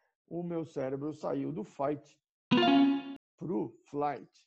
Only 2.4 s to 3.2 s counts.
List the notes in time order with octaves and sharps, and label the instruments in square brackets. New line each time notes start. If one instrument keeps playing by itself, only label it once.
[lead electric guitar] B3
F4
F5
C#4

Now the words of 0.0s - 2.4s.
o meu cérebro saiu do fight